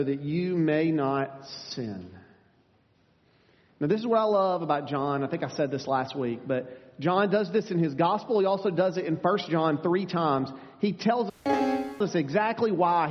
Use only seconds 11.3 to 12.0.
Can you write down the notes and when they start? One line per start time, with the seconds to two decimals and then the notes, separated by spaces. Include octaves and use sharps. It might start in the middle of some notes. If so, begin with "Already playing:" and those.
11.46 C#4
11.49 G#4
11.53 C4